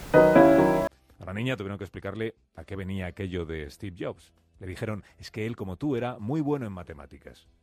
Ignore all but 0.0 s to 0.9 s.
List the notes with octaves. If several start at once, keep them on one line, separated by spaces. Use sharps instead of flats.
D#3 F#3 B4 D#5
D#2 C#4 E4
D#3 F#3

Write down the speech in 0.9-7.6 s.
A la niña tuvieron que explicarle a qué venía aquello de Steve Jobs. Le dijeron, es que él como tú era muy bueno en matemáticas.